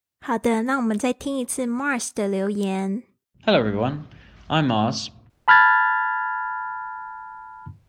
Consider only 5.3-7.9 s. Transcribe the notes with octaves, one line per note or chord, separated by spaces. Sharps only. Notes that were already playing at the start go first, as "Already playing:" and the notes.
A5 B5 F6 F#6 G#6 A6